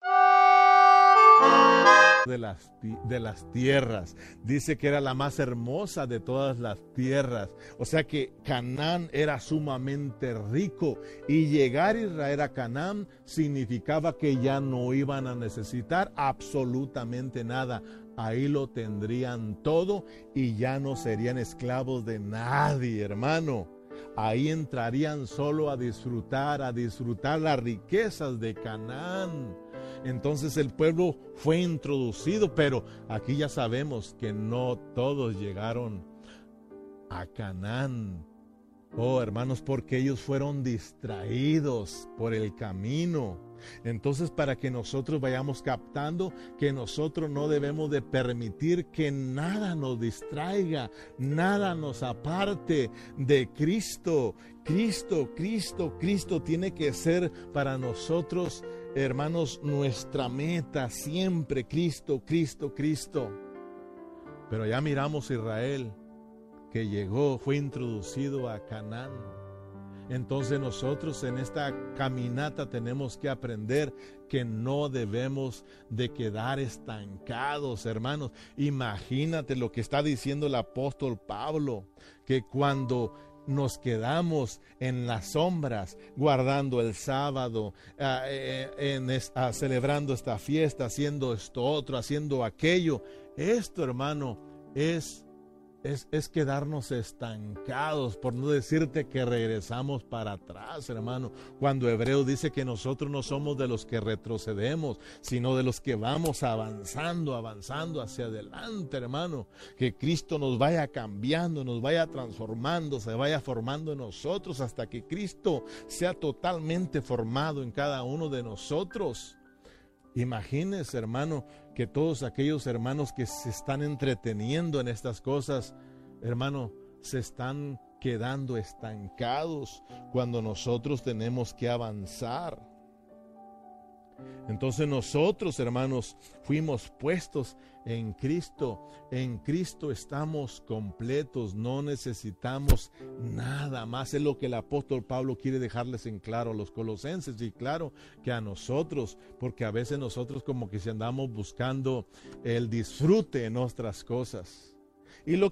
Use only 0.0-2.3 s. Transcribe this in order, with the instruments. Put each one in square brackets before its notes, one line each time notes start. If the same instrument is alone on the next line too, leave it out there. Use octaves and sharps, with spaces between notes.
[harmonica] G4 F#5
A4 D6
F3 A#3 C#4
C5 D#5 G#5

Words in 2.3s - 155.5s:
de las, de las tierras. Dice que era la más hermosa de todas las tierras. O sea que Canaán era sumamente rico y llegar a Israel a Canaán significaba que ya no iban a necesitar absolutamente nada ahí lo tendrían todo y ya no serían esclavos de nadie, hermano. Ahí entrarían solo a disfrutar, a disfrutar las riquezas de Canaán. Entonces el pueblo fue introducido, pero aquí ya sabemos que no todos llegaron a Canaán. Oh, hermanos, porque ellos fueron distraídos por el camino. Entonces, para que nosotros vayamos captando que nosotros no debemos de permitir que nada nos distraiga, nada nos aparte de Cristo. Cristo, Cristo, Cristo tiene que ser para nosotros, hermanos, nuestra meta siempre. Cristo, Cristo, Cristo. Pero ya miramos Israel que llegó, fue introducido a Canaán. Entonces nosotros en esta caminata tenemos que aprender que no debemos de quedar estancados, hermanos. Imagínate lo que está diciendo el apóstol Pablo, que cuando nos quedamos en las sombras, guardando el sábado, ah, eh, ah, celebrando esta fiesta, haciendo esto otro, haciendo aquello. Esto, hermano, es es, quedarnos estancados, por no decirte que regresamos para atrás, hermano. Cuando Hebreo dice que nosotros no somos de los que retrocedemos, sino de los que vamos avanzando, avanzando hacia adelante, hermano. Que Cristo nos vaya cambiando, nos vaya transformando, se vaya formando en nosotros hasta que Cristo sea totalmente formado en cada uno de nosotros. Imagínese, hermano, que todos aquellos hermanos que se están entreteniendo en estas cosas, hermano, se están quedando estancados cuando nosotros tenemos que avanzar. Entonces nosotros, hermanos, fuimos puestos en Cristo. En Cristo estamos completos, no necesitamos nada más. Es lo que el apóstol Pablo quiere dejarles en claro a los colosenses y claro que a nosotros, porque a veces nosotros como que si andamos buscando el disfrute en nuestras cosas. Y lo